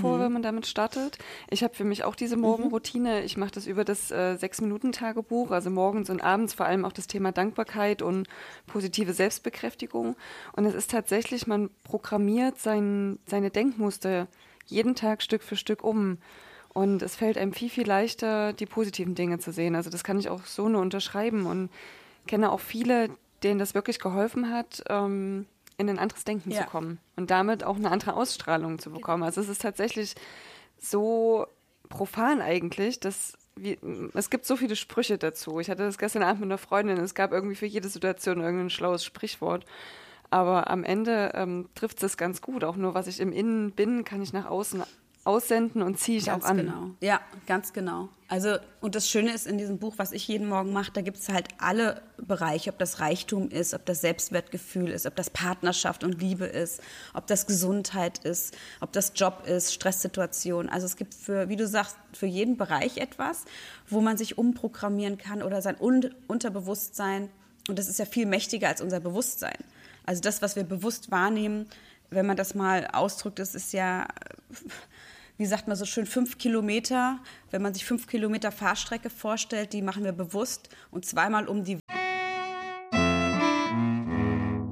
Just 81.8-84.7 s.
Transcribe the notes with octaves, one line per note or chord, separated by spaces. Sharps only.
F#4
F2 E5
D4 E4
A#2
E2 G#2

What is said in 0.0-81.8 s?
vor, wenn man damit startet. Ich habe für mich auch diese Morgenroutine. Ich mache das über das äh, Sechs-Minuten-Tagebuch, also morgens und abends vor allem auch das Thema Dankbarkeit und positive Selbstbekräftigung. Und es ist tatsächlich, man programmiert sein, seine Denkmuster jeden Tag Stück für Stück um. Und es fällt einem viel, viel leichter, die positiven Dinge zu sehen. Also das kann ich auch so nur unterschreiben und kenne auch viele, denen das wirklich geholfen hat, ähm, in ein anderes Denken ja. zu kommen und damit auch eine andere Ausstrahlung zu bekommen. Also es ist tatsächlich so profan eigentlich, dass wir, es gibt so viele Sprüche dazu. Ich hatte das gestern Abend mit einer Freundin. Es gab irgendwie für jede Situation irgendein schlaues Sprichwort. Aber am Ende ähm, trifft es ganz gut. Auch nur, was ich im Innen bin, kann ich nach außen aussenden und ziehe ich ganz auch an. Genau. Ja, ganz genau. Also, und das Schöne ist in diesem Buch, was ich jeden Morgen mache, da gibt es halt alle Bereiche, ob das Reichtum ist, ob das Selbstwertgefühl ist, ob das Partnerschaft und Liebe ist, ob das Gesundheit ist, ob das Job ist, Stresssituation. Also es gibt für, wie du sagst, für jeden Bereich etwas, wo man sich umprogrammieren kann oder sein Un Unterbewusstsein. Und das ist ja viel mächtiger als unser Bewusstsein. Also das, was wir bewusst wahrnehmen, wenn man das mal ausdrückt, das ist ja wie sagt man so schön, fünf Kilometer. Wenn man sich fünf Kilometer Fahrstrecke vorstellt, die machen wir bewusst und zweimal um die